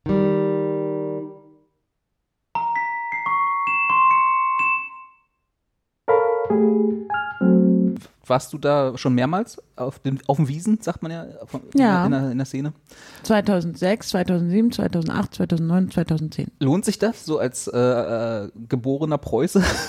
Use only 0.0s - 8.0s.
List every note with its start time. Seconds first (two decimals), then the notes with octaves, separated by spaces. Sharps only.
0.06 D#3 G3
2.55 A#5
2.76 B6
3.12 C7
3.26 C#6
3.67 E7
3.90 C6
4.11 C#7
4.59 E7
6.08 A4 A#4 C#5 F5 B5
6.50 A3 G4 G#4
7.10 G#5 F6
7.41 F#3 A3 C4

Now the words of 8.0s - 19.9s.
warst du da schon mehrmals auf den, auf den Wiesen, sagt man ja, auf, Ja. In, der, in der Szene? 2006, 2007, 2008, 2009, 2010. Lohnt sich das, so als äh, äh, geborener Preuße,